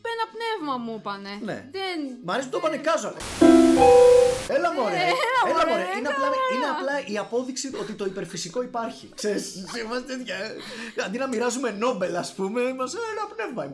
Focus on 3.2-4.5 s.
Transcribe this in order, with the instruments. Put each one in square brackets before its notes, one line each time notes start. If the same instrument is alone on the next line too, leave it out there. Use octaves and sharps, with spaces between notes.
[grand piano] C4 E4 F4
[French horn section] B4 C5 [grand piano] G5 G#5